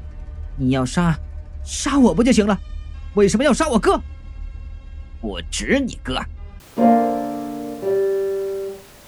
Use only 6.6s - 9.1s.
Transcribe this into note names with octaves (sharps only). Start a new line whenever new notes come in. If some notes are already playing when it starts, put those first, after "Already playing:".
D3 A#3 A#4 C5 D5
G3